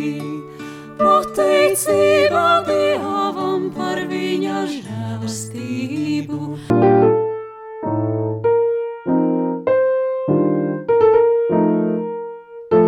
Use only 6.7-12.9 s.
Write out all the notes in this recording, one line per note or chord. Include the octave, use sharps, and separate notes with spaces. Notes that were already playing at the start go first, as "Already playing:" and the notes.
Already playing: A#2 G3 D4 F4
G4
A4
A2 A3 D#4
A#4
F3 C4 D#4
C5
D#3 G3 D4 F4
A#4
A4
A#4
F3 A3 D#4
F3 A3 A4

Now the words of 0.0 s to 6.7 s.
Pateicība Dievam par viņa žēlastību,